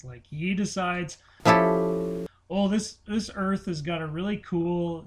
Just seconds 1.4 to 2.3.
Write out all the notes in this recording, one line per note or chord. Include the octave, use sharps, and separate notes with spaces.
F3 C#4 E4 G4 A4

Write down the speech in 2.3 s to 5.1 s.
oh this this Earth has got a really cool